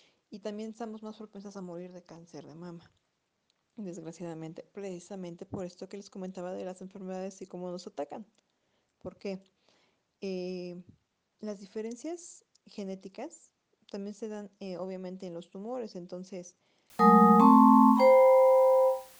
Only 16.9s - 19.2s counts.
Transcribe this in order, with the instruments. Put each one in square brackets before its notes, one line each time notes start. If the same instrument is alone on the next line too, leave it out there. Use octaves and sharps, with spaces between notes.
[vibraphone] F#3 G#3 A3 A#4 G#5 D#6
A3 C4 A5 A#5 C6 C#6
C5 G5 A#5 B5